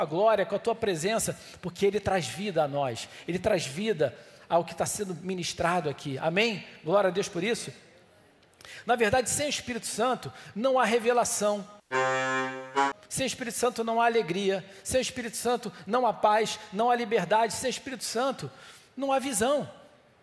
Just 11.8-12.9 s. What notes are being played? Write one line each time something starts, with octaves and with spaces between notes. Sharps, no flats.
C3
C#3